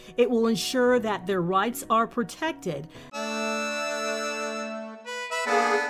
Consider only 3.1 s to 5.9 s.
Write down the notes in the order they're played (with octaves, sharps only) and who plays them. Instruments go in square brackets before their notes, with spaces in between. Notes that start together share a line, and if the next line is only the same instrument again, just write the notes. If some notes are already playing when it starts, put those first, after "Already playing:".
[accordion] A3 [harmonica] D4 E6
[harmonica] B4
B4 E5
[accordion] A#3 G#4 [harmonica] B3 D4 A4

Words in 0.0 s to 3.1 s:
It will ensure that their rights are protected